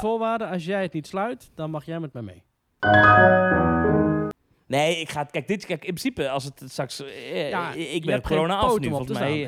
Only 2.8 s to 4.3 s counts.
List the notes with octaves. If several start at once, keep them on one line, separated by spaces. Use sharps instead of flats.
G#2 F#6
G#6
D#6 F#6
F#3
E2
G#3
D#3